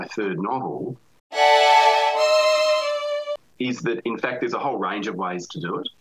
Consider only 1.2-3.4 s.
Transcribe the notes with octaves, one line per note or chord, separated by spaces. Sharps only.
A4 D5 E5 F#5 G#5 A5
D#5 C6 E6
D5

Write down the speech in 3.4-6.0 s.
is that in fact there's a whole range of ways to do it.